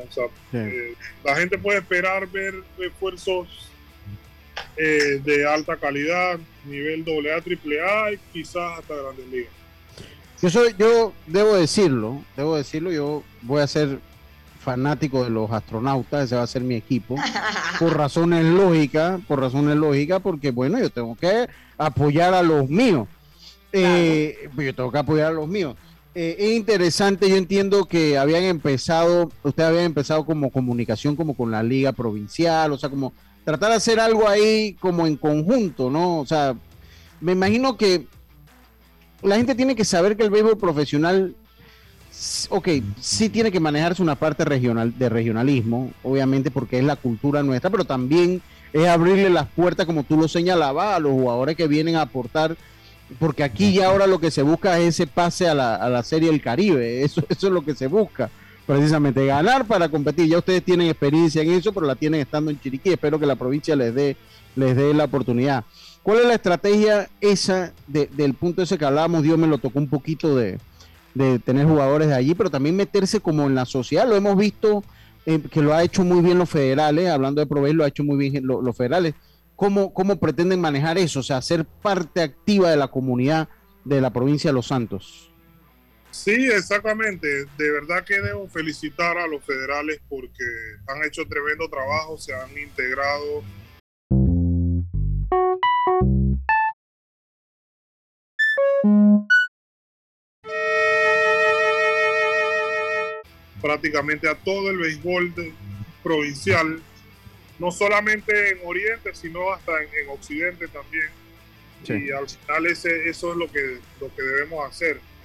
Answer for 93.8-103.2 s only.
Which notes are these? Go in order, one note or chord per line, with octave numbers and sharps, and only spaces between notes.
C2
F2
G1
F#4
B5
F#4
C2
A5
A6
C#5
G#3
F#6
A4 D#5